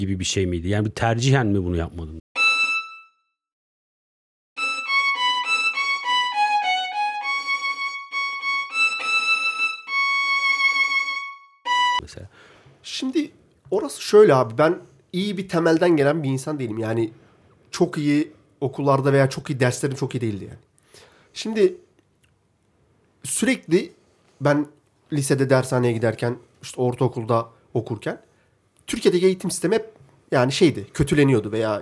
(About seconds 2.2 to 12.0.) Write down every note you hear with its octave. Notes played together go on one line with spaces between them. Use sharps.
E6
E6
C#6
B5
E6
C#6
B5
G#5
F#5
G#5
C#6
C#6
C#6
E6
E6
C#6
B5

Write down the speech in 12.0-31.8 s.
mesela? Şimdi orası şöyle abi ben iyi bir temelden gelen bir insan değilim. Yani çok iyi okullarda veya çok iyi derslerim çok iyi değildi yani. Şimdi sürekli ben lisede dershaneye giderken işte ortaokulda okurken Türkiye'deki eğitim sistemi hep yani şeydi kötüleniyordu veya